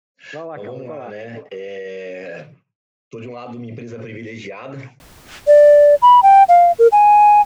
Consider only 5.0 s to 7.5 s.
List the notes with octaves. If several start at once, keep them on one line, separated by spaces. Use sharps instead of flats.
D5
B5
G5
F5
A#4
G#5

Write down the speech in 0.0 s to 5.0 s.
Vai lá, cara. Vamos lá, né? Estou é... de um lado uma empresa privilegiada,